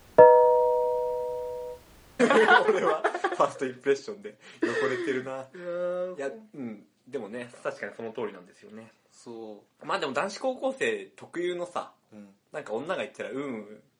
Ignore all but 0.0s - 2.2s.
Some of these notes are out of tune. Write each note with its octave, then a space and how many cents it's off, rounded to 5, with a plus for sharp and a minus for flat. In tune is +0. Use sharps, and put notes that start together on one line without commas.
B4 +0 D#5 +0 A#5 +15